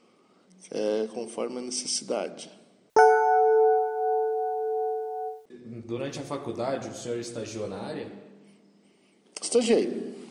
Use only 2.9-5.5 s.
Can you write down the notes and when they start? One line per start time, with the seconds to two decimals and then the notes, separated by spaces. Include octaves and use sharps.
2.96 A4 F#5